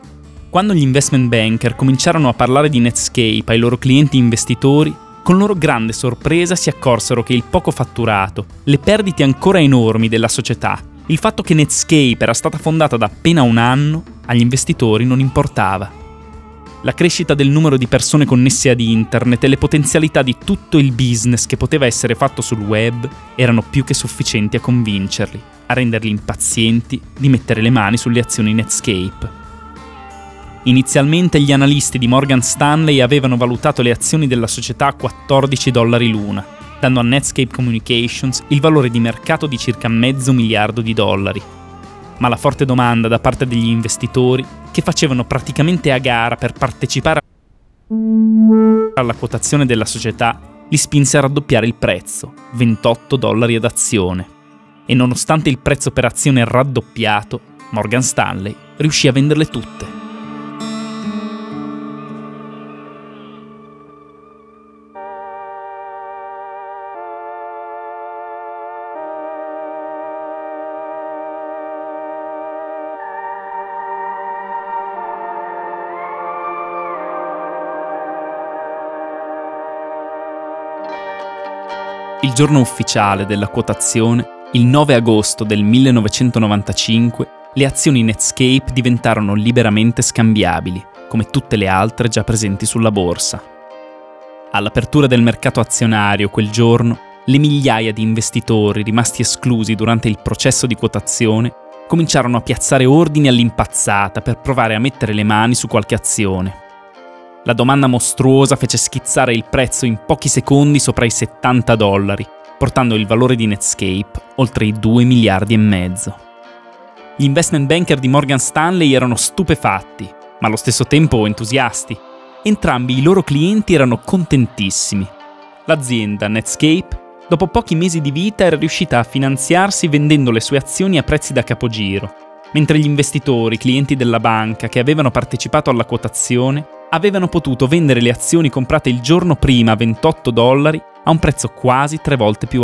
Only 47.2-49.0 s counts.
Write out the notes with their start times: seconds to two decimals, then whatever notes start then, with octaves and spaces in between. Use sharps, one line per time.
47.90 A3
48.49 A4